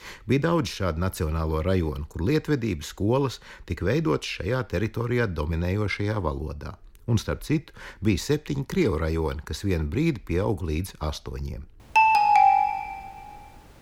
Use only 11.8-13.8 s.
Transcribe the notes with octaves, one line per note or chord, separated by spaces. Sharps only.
A5
G#5
G5